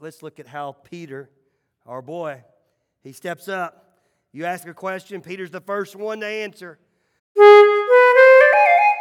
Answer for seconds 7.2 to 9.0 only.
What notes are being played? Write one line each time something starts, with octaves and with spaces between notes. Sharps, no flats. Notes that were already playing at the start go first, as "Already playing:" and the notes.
G#4
B4
C5
D5
G#5
F5
G#5